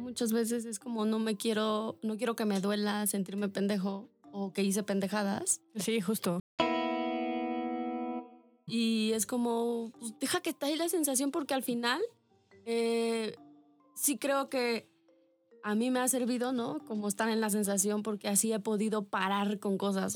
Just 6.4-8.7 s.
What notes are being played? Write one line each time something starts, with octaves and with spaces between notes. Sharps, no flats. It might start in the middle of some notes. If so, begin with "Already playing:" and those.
A#3 B3 E4